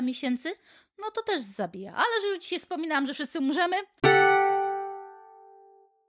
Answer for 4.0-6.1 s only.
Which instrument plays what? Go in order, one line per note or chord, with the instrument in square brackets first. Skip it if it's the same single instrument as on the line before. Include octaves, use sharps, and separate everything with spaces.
[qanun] G4 A4 F#5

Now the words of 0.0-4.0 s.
miesięcy, no to też zabija. Ale że już dzisiaj wspominałam, że wszyscy umrzemy,